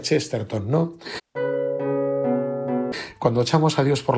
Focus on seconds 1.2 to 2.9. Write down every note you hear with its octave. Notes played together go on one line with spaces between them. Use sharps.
C#3 B4
C#3
B2
B2